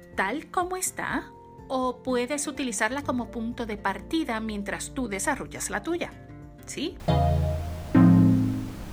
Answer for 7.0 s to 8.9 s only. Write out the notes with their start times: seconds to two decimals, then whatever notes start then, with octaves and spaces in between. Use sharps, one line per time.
7.08 E2 C#3 E3 D#5 F5
7.95 A2 F3 G#3 C4 D#4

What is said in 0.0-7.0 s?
tal como está o puedes utilizarla como punto de partida mientras tú desarrollas la tuya. ¿Sí?